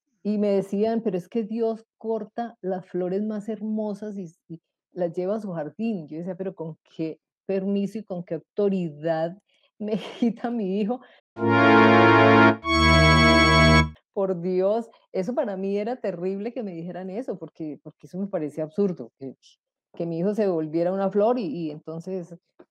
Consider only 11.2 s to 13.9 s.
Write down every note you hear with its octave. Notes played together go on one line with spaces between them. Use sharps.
A2 A3 C#4 F4 A#4
D#2 E4 C#6